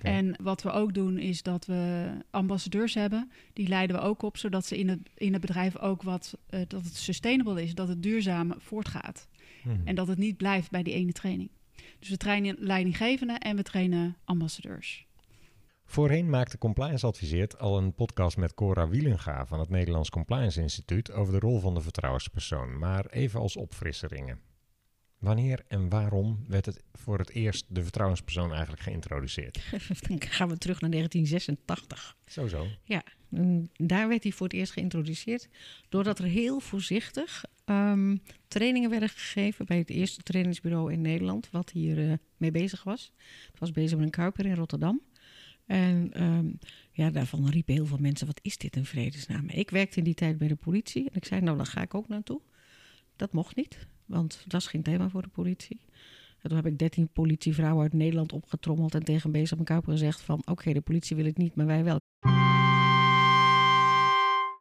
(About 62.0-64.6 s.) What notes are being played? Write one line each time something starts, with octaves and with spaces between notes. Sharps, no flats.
C3 F#3 G4 C6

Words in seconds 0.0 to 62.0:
En wat we ook doen is dat we ambassadeurs hebben. Die leiden we ook op, zodat ze in het, in het bedrijf ook wat dat het sustainable is, dat het duurzaam voortgaat. Mhm. En dat het niet blijft bij die ene training. Dus we trainen leidinggevenden en we trainen ambassadeurs. Voorheen maakte Compliance Adviseert al een podcast met Cora Wielenga van het Nederlands Compliance Instituut over de rol van de vertrouwenspersoon. Maar even als opfrisseringen. Wanneer en waarom werd het voor het eerst de vertrouwenspersoon eigenlijk geïntroduceerd? Dan gaan we terug naar 1986. Zo zo. Ja, daar werd hij voor het eerst geïntroduceerd. Doordat er heel voorzichtig ehm, trainingen werden gegeven bij het eerste trainingsbureau in Nederland, wat hier eh, mee bezig was. Het was bezig met een Kuiper in Rotterdam. En ehm, ja, daarvan riepen heel veel mensen: wat is dit in vredesnaam? Ik werkte in die tijd bij de politie en ik zei: Nou, dan ga ik ook naartoe. Dat mocht niet, want dat is geen thema voor de politie. En toen heb ik 13 politievrouwen uit Nederland opgetrommeld en tegen bezig op elkaar gezegd van... oké, de politie wil het niet, maar wij wel.